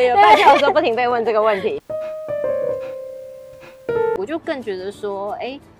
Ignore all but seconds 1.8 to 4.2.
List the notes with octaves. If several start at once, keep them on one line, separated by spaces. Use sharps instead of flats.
D#5
D5
C5
C#5
B4
C5
A#4
A4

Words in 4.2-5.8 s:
我就更觉得说，哎，